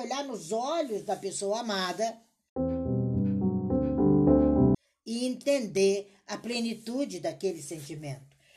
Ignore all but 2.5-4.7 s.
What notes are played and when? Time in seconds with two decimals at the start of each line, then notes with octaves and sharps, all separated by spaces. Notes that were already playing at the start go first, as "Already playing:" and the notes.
2.56 E2 C4
2.85 B2 G3
3.13 G2
3.41 F#3
3.69 D2 C4
3.98 D3 G3
4.27 D2 C4
4.56 C3 G3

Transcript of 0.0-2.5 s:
olhar nos olhos da pessoa amada